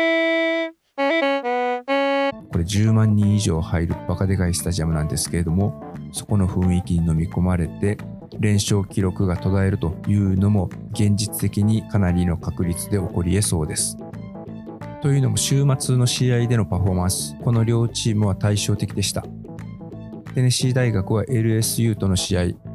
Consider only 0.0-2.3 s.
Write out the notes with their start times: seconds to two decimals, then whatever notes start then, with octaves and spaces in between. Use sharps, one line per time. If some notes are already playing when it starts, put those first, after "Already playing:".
Already playing: E4
0.98 C#4
1.10 E4
1.22 C#4
1.44 B3
1.89 C#4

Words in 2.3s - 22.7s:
これ10万人以上入るバカでかいスタジアムなんですけれども そこの雰囲気に飲み込まれて連勝記録が途絶えるというのも現実的にかなりの確率で起こり得そうです。というのも週末の試合でのパフォーマンス、この両チームは対照的でした。テネシー大学は LSU との試合、